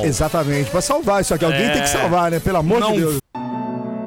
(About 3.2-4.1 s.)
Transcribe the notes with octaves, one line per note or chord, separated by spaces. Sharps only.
B2 A5
F#3 A3
B2
F#3 A3